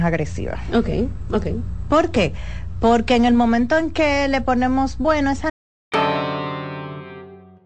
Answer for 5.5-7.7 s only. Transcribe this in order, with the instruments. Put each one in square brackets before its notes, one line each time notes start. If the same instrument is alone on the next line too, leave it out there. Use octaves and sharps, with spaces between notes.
[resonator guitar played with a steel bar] F#2 [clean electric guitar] D3 D5 D#5 [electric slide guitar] G4 C5 [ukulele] A4 A5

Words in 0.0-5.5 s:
agresiva. Ok, ok. ¿Por qué? Porque en el momento en que le ponemos, bueno, esa